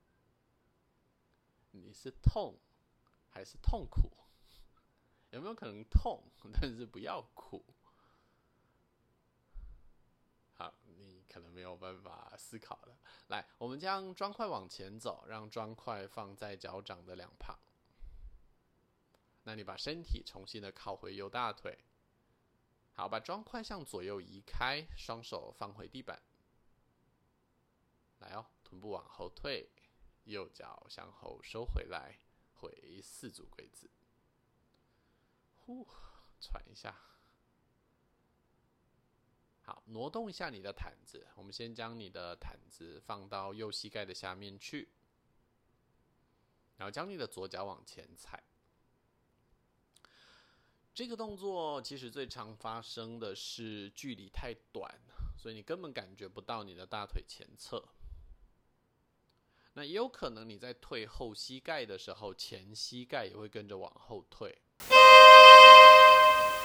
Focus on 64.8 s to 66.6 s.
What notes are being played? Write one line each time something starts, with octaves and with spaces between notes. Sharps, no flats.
C5 D#5